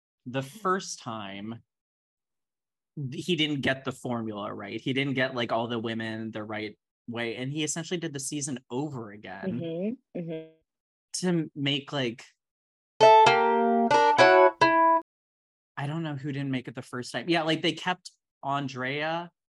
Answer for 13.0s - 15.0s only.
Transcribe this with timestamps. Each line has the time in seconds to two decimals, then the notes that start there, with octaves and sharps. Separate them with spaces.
13.01 A4 E5
13.26 A#3 G4
13.91 D4 A#4
14.18 E4 F#4 C#5 A5
14.61 E4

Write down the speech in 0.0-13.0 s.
the first time he didn't get the formula right. He didn't get like all the women the right way. And he essentially did the season over again mm-hmm, mm-hmm. to make like,